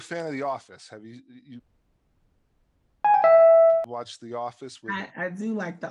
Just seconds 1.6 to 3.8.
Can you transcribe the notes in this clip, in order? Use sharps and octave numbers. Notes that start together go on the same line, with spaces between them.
G#5
G5
E5